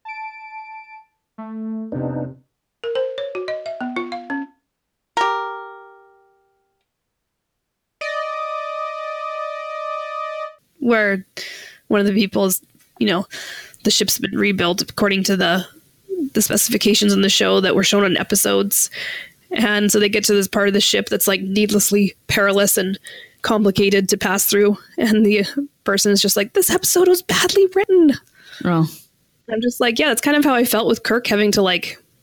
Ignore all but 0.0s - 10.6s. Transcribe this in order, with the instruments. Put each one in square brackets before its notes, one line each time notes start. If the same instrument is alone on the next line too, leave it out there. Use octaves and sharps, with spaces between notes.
[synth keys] A5 D7
A3
[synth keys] F2 C3 [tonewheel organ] B3 D4 D#4
[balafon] A#4
C5
C#5
F#4
D#5
E5
B3
F4
F5
C#4
[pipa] G4 A#4
[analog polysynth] D5 D#5